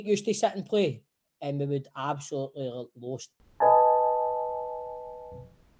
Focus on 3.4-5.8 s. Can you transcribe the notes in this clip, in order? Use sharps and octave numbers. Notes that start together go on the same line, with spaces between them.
B4 D#5 G#5 A5